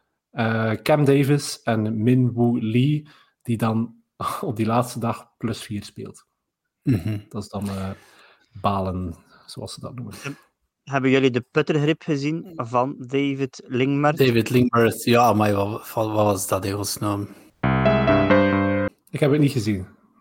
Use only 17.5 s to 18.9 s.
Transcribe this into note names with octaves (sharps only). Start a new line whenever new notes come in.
C2
G#3 E5
G2 E5
G2 C5
G2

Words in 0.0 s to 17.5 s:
uh, Cam Davis en Min Woo Lee, die dan op die laatste dag plus 4 speelt. Mm -hmm. Dat is dan uh, balen, zoals ze dat noemen. hebben jullie de puttergrip gezien van David Lingmer? David Lingmer, ja, maar wat, wat was dat in godsnaam?